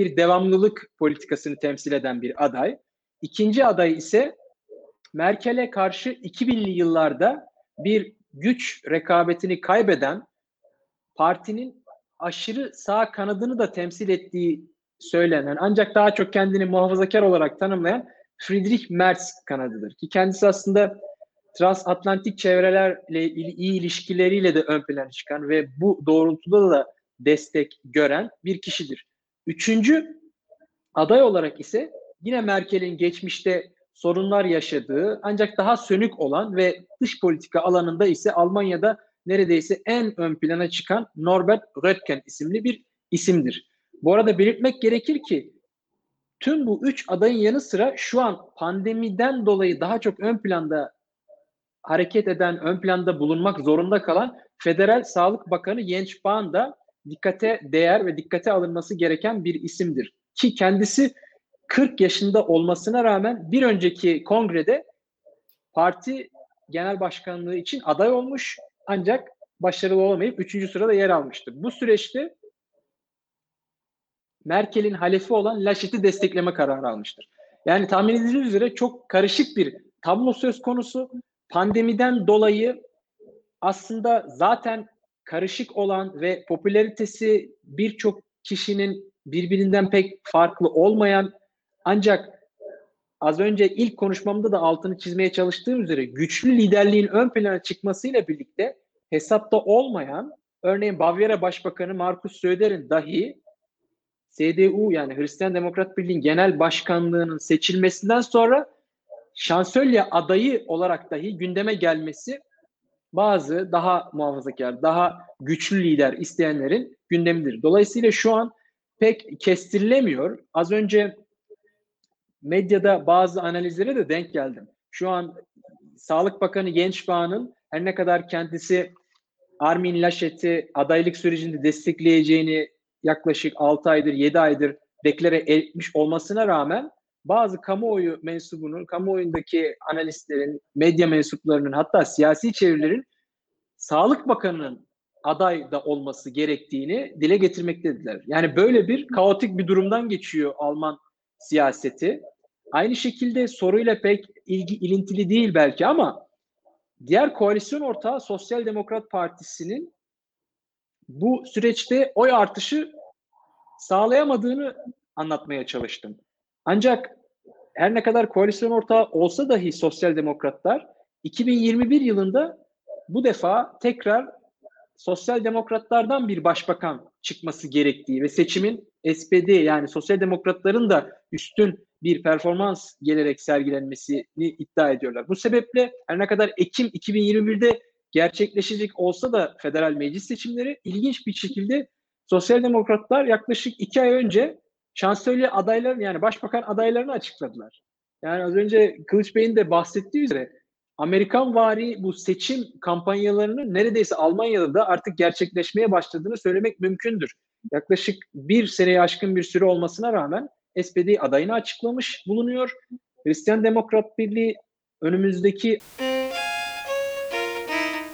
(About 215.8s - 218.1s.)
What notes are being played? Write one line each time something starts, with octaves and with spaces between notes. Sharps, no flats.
C4
F5 G#5
C#5
F4 A#4
D#4 E4